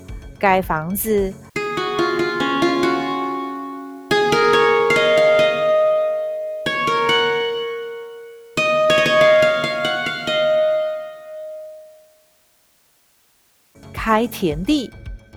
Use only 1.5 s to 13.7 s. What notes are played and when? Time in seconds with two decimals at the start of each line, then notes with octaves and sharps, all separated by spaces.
1.56 G#4
1.77 F#4
1.99 F4
2.19 F4
2.40 C#4
2.62 F4
2.83 F#4
4.11 G#4
4.32 A#4
4.53 C#5
4.90 F5
4.96 D#5
5.17 F5
5.39 D#5
6.66 C#5
6.87 A#4
7.09 F#5
8.57 D#5
8.90 C#5
8.98 D#5
9.06 C#5
9.21 F5
9.42 F5
9.64 F5
9.85 F#5
10.06 F5
10.27 D#5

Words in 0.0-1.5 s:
盖房子、